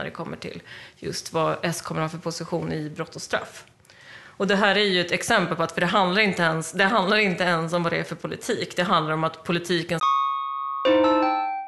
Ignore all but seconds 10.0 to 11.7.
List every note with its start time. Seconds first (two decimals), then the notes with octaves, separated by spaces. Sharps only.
10.01 C#6 D#6
10.85 D#4 E4 C5
11.04 A5 E6
11.23 G5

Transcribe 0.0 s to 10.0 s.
det kommer till just vad S kommer ha för position i brott och straff. Och det här är ju ett exempel på att, för det handlar inte ens, det handlar inte ens om vad det är för politik. Det handlar om att politiken